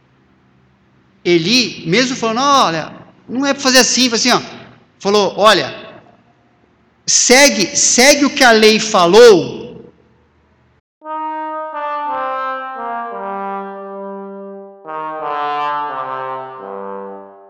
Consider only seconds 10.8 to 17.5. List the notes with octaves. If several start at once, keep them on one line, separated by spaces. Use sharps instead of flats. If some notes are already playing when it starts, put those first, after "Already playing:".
D#4
D4
C4
A#3
G3
G3
D#3
D3
C3
G2